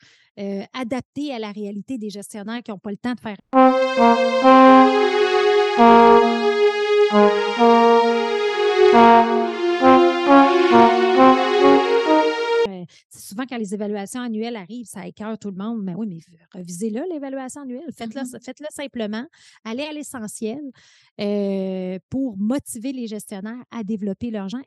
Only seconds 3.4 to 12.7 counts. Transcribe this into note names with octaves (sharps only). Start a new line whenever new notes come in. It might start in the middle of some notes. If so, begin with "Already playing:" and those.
C4 C5
A#3
C4 G#4
F#4
G#4
A#3
G#4
G#4
G#3 A#4
A#3
G#4
F#4
A#3
F4
C4
C#4 F#4
A#3 F#4
C4 G#4
C#4 A#4
D#4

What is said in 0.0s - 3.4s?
Euh, adaptées à la réalité des gestionnaires qui n'ont pas le temps de faire.